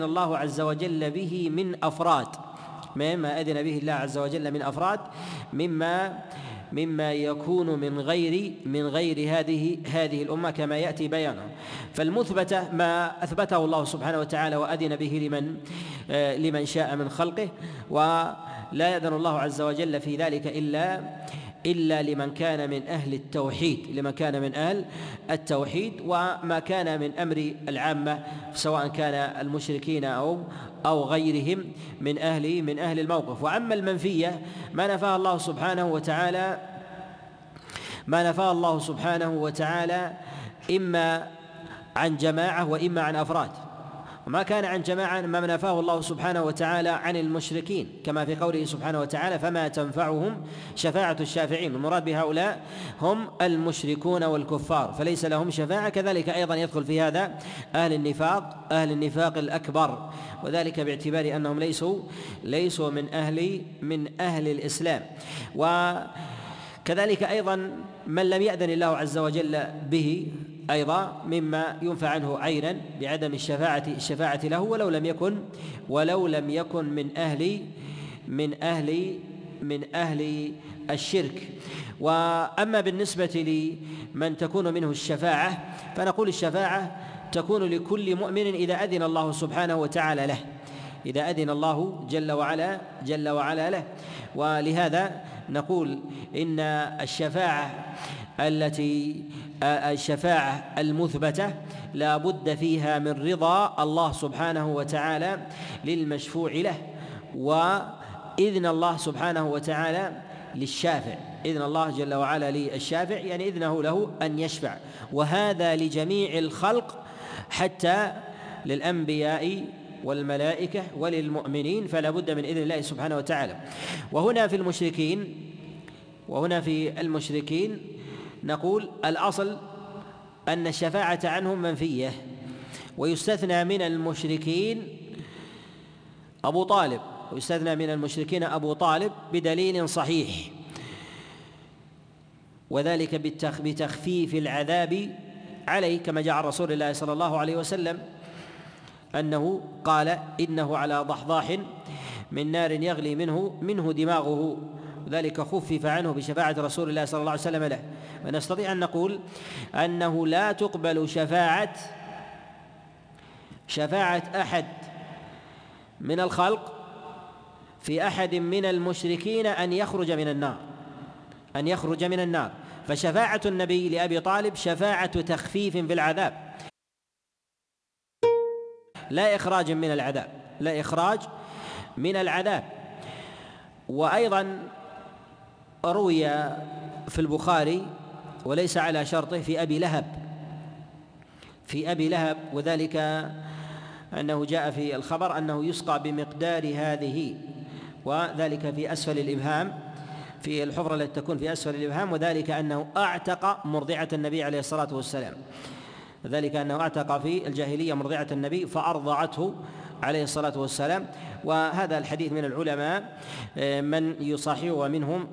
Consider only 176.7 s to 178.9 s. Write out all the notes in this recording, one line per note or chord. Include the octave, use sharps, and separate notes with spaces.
A#4